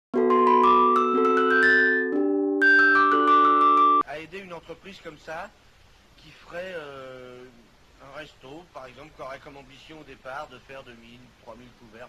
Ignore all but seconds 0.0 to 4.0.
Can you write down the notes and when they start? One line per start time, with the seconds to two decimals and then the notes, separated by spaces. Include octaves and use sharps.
0.14 B3 F#4 A4
0.30 C6
0.47 B5
0.64 D6
0.96 E6
1.13 C4 F#4 A4
1.25 E6
1.37 F#6
1.51 G6
1.63 A6
2.12 D4 G4
2.62 G6
2.79 E6
2.95 D6
3.12 D4 F#4 A4 F#6
3.28 D6
3.45 E6
3.61 D6
3.77 D6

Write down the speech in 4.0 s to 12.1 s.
aider une entreprise comme ça qui ferait euh, un resto, par exemple, qui aurait comme ambition au départ de faire 2000, 3000 couverts